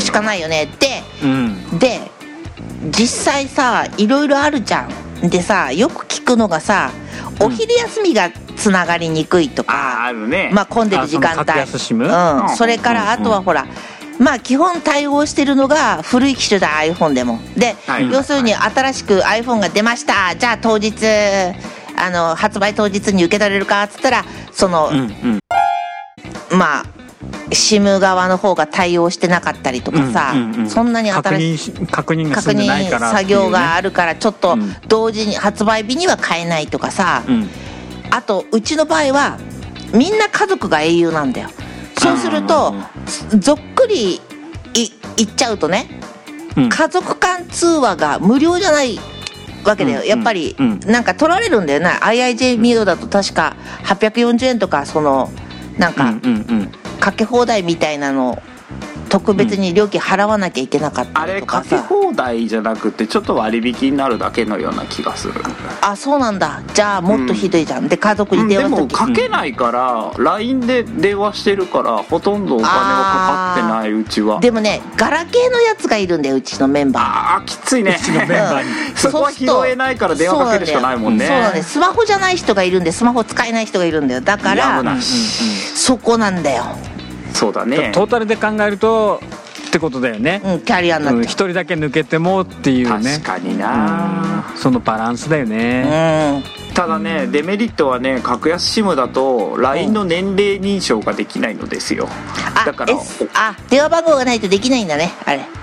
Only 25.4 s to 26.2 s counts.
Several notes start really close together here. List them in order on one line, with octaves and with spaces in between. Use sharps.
F5 G5 G#5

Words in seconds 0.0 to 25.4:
行くしかないよね。でうん。で実際さいろいろあるじゃん。でさよく聞くのがさお昼休みがつながりにくいとあーか、あるね。まあ混んでる時間あその格安シム？帯うん、それからあとはほら、まあ基本対応してるのが古い機種だ iPhone でも。で、はい。要するに新しく iPhone が出ました。じゃあ当日あの発売当日に受け取れるかっつったらその、うんう